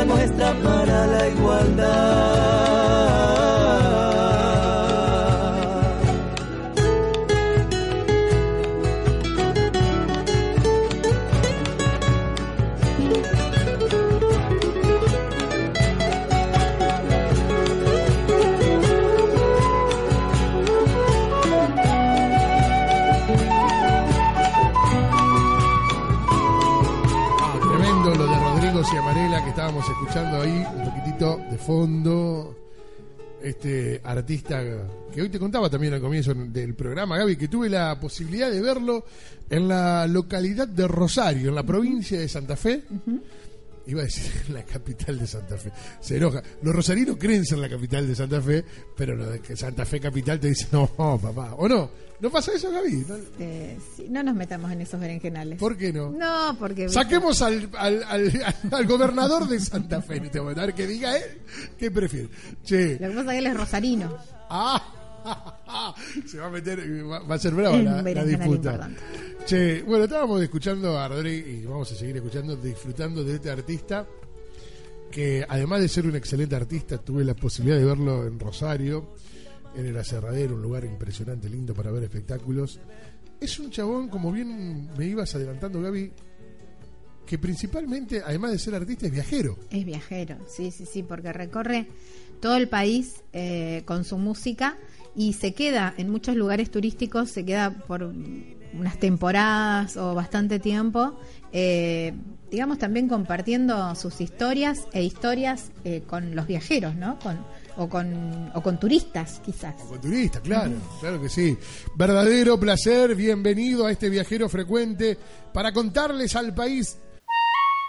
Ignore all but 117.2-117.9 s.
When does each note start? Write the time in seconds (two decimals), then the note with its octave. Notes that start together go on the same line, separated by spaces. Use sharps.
117.29 A#5
117.54 C#6